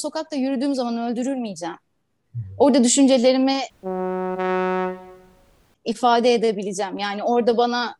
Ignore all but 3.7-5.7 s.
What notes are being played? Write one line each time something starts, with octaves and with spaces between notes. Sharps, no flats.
F#3
F#3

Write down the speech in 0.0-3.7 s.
sokakta yürüdüğüm zaman öldürülmeyeceğim. Orada düşüncelerimi